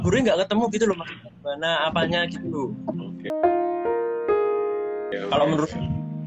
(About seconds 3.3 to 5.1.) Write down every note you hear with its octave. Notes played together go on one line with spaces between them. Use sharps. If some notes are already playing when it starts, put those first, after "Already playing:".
Already playing: D#4
F4
A#4
G#4